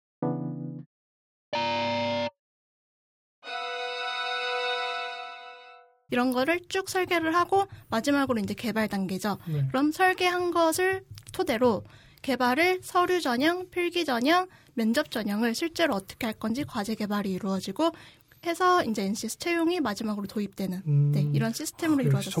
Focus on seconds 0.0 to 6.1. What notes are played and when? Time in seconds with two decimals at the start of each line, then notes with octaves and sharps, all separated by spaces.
0.22 C#3 E3 B3 D4
1.53 D5 A#5
3.45 B4 F5 F#5 D#6 E6 F#6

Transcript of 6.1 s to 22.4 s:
이런 거를 쭉 설계를 하고 마지막으로 이제 개발 단계죠. 네. 그럼 설계한 것을 토대로 개발을 서류 전형, 필기 전형, 면접 전형을 실제로 어떻게 할 건지 과제 개발이 이루어지고 해서 이제 NCS 채용이 마지막으로 도입되는 음. 네, 이런 시스템으로 아, 이루어졌습니다.